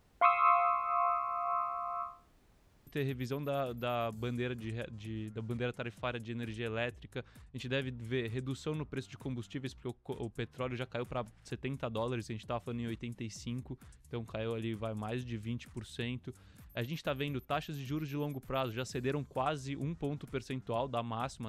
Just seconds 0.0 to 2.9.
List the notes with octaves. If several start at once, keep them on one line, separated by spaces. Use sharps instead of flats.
F5 C6 C#6 D#6 E6